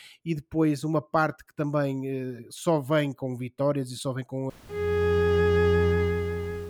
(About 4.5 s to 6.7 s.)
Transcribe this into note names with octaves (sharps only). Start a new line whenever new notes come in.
F2 G#4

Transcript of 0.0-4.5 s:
e depois uma parte que também eh, só vem com vitórias e só vem com